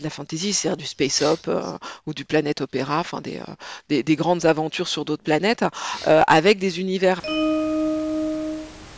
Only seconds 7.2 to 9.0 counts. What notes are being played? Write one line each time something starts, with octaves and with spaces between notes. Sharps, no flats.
D#4 D#5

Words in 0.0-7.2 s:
la fantasy, c'est-à-dire du space op euh, ou du planète opéra, enfin euh, des, des, grandes aventures sur d'autres planètes, avec des univers